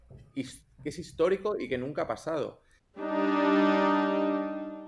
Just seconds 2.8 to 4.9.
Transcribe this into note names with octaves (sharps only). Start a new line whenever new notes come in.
G3 D4 D#4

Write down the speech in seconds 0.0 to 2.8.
que es histórico y que nunca ha pasado.